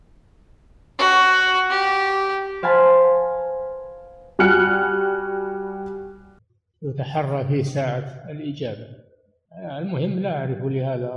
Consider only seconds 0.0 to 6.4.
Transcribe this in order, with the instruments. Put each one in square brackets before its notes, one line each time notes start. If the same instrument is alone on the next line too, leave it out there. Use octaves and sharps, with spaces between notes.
[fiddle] F#4
G4
[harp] C5 F5 G#5 A5 B5
[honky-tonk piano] G3 F#4 G#5 F6 F#6 C#7